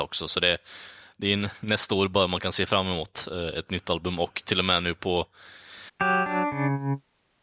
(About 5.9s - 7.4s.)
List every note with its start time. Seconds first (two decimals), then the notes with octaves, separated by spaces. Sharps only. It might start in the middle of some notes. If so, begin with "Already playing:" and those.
6.01 F#3 G4
6.26 D4
6.52 C#3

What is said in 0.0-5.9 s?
också, så det, det är en, nästa år bara man kan se fram emot eh, ett nytt album och till och med nu på